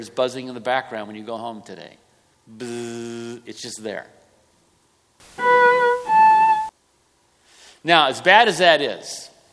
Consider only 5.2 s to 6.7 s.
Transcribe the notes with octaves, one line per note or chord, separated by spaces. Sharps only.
B4
A5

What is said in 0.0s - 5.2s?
is buzzing in the background when you go home today. It's just there.